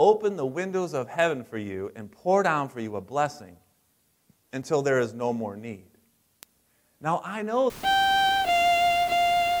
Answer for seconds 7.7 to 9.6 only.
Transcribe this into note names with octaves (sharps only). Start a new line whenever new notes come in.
G5
F5
F5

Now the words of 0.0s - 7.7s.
open the windows of heaven for you and pour down for you a blessing until there is no more need. Now, I know